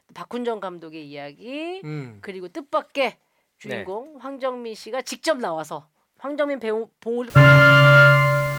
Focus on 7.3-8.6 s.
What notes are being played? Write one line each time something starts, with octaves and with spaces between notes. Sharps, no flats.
C#3 D5 C6 F6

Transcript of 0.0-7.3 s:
박훈정 감독의 이야기 음. 그리고 뜻밖의 주인공 황정민 씨가 직접 나와서 황정민 배우 봉우리